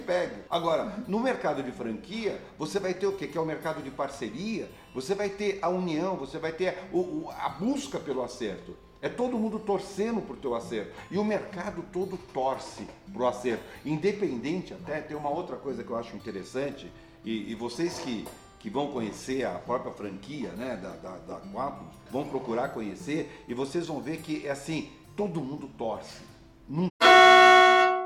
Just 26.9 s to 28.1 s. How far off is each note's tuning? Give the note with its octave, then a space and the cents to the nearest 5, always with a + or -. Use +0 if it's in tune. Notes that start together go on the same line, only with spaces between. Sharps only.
F#4 -10 E5 +35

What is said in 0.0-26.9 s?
pegue. Agora, no mercado de franquia, você vai ter o quê? Que é o mercado de parceria. Você vai ter a união, você vai ter o, o, a busca pelo acerto. É todo mundo torcendo por teu acerto. E o mercado todo torce pro acerto. Independente até, tem uma outra coisa que eu acho interessante, e, e vocês que, que vão conhecer a própria franquia né, da, da, da Quapo, vão procurar conhecer, e vocês vão ver que é assim, todo mundo torce. Não